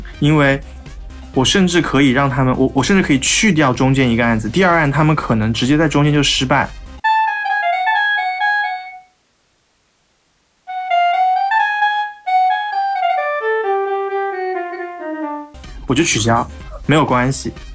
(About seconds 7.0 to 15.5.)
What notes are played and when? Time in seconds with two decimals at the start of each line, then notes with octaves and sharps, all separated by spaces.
7.04 A5
7.27 G#5
7.45 G5
7.49 G#5
7.62 F5
7.72 F#5
7.86 A5
7.95 G#5
8.18 F#5
8.40 G#5
8.63 F#5
10.68 F#5
10.90 F5
11.13 F#5
11.36 G5
11.50 A5
11.59 G#5
11.81 G#5
12.27 F#5
12.50 G#5
12.72 G5
12.95 F#5
13.02 F5
13.09 F#5
13.17 D5
13.40 A4
13.63 G4
13.86 G4
14.09 G4
14.32 F#4
14.54 F4
14.72 F#4
14.77 F4
15.00 D#4
15.13 D#4
15.22 D4